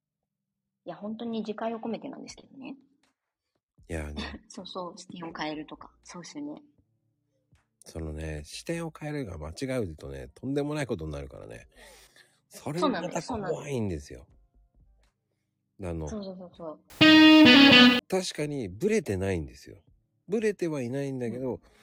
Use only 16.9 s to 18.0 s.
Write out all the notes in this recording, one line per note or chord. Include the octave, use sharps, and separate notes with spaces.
D#4
B3
C#4
B3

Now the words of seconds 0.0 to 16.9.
いや、本当に自戒を込めてなんですけどね。いやね、 そうそう、視点を変えるとか。そうですよね。そのね、視点を変えるが間違うとね、とんでもないことになるからね。それそうなんもまた怖いんですよ。あの、そうそうそうそう。